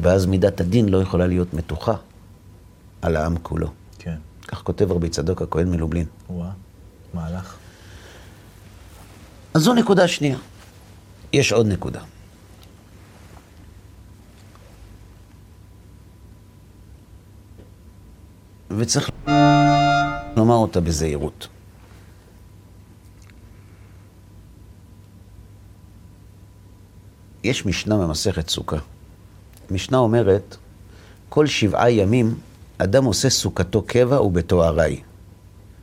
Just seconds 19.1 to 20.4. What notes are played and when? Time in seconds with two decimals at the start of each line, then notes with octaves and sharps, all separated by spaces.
19.27 D3 D4 F5 D#6 F6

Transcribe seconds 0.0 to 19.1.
ואז מידת הדין לא יכולה להיות מתוחה על העם כולו. כן. כך כותב רבי צדוק הכהן מלובלין. וואה, מהלך. אז זו נקודה שנייה. יש עוד נקודה. וצריך